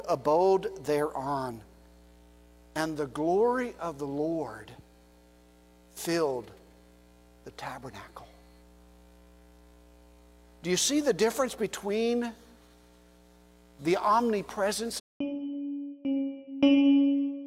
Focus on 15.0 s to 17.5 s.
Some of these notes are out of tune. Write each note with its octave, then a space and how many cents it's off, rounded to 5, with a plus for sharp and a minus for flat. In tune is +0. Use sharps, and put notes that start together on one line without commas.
C#4 +40
C#4 -25
C#4 +15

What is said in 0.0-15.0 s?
abode thereon, and the glory of the Lord filled the tabernacle. Do you see the difference between the omnipresence